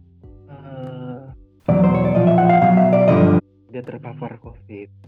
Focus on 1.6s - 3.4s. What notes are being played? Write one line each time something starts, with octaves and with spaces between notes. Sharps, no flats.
E2 B2 F#3 D5
C5
C#5
D5
A#2 F3 D#5
E5
F#5
F5
B2 F#3 F5
E5
D5
G2 D3 F3 D#5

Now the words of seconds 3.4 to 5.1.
udah terpapar covid.